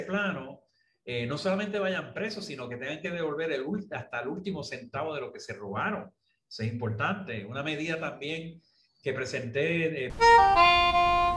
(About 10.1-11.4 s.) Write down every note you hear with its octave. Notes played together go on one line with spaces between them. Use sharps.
A#4
G4
F4
F4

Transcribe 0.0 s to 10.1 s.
plano, eh, no solamente vayan presos, sino que tengan que devolver hasta el último centavo de lo que se robaron. Es importante. Una medida también que presenté eh,